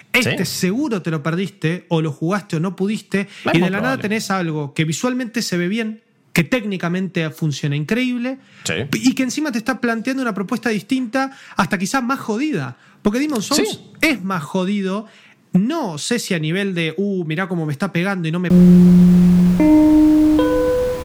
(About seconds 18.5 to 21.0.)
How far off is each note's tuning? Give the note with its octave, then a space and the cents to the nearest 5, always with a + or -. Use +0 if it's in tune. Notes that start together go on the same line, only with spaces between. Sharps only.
F3 +35
D#4 -25
B4 +20